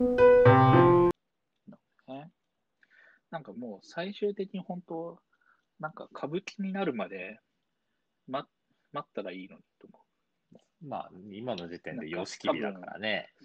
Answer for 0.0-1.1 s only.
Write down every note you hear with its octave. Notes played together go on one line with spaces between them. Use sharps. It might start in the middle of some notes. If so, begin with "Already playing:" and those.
Already playing: B3
B4
C3
F3